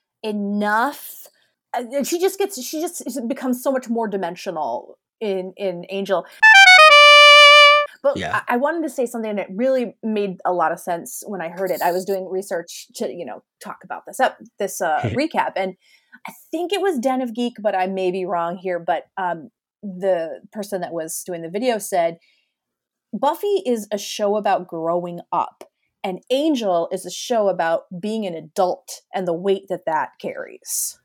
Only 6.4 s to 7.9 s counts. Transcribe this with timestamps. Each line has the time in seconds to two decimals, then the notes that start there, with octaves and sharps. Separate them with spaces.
6.43 A5
6.54 G5
6.67 F#5
6.79 D#5
6.90 D5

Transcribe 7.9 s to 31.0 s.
But Yeah. I, I wanted to say something that really made a lot of sense when I heard it. I was doing research to you know talk about this up this uh, recap, and I think it was Den of Geek, but I may be wrong here. But um, the person that was doing the video said Buffy is a show about growing up, and Angel is a show about being an adult and the weight that that carries.